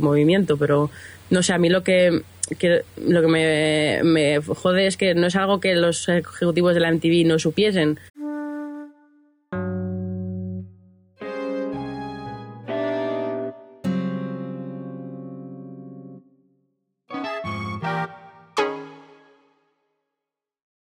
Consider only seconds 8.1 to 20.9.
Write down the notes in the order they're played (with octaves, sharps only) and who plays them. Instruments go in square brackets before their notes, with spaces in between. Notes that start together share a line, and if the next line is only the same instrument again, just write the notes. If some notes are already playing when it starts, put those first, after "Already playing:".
[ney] D4
[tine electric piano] G2 F#3
[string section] G3 C5 [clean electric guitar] G#3 [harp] C#4 F#5
[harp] C2 G3 [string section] G#5
[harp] A#2 B4
[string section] A#3 D4 D#4 [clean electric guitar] B3 G4 E5
[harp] D#5
[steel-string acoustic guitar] C#3 F#3 G3 C4 F4
[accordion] D#3 B3 [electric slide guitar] C#4 C#5
[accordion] G#4 A5 [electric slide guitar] E5
[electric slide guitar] F2 G#2 F3 [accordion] C#6
[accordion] A#2 G4 A#4 [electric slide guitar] E3 E5 G5
[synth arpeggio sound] D#3 C#4 G#4 G#5 B5 C#6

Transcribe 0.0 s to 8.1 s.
movimiento, pero no sé, a mí lo que, que- lo que me, me jode es que no es algo que los ejecutivos de la MTV no supiesen.